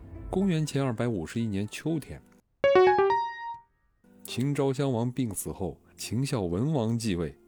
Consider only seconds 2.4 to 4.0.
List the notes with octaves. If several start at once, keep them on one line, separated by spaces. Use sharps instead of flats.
C#5
F#4
G#5
G4
A#5